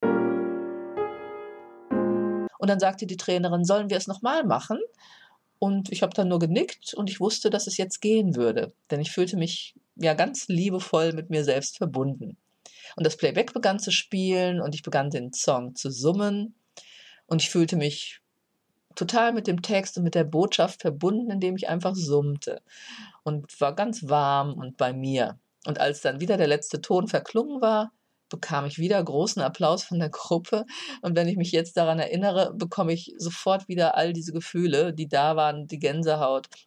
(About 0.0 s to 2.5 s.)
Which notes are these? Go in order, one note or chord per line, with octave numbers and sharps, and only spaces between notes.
A#2 G3 A#3 C#4 A#4
G#4
A#2 G#3 C4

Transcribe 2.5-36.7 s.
Und dann sagte die Trainerin, sollen wir es nochmal machen? Und ich habe dann nur genickt und ich wusste, dass es jetzt gehen würde. Denn ich fühlte mich ja ganz liebevoll mit mir selbst verbunden. Und das Playback begann zu spielen und ich begann den Song zu summen und ich fühlte mich total mit dem Text und mit der Botschaft verbunden, indem ich einfach summte und war ganz warm und bei mir. Und als dann wieder der letzte Ton verklungen war, bekam ich wieder großen Applaus von der Gruppe. Und wenn ich mich jetzt daran erinnere, bekomme ich sofort wieder all diese Gefühle, die da waren, die Gänsehaut,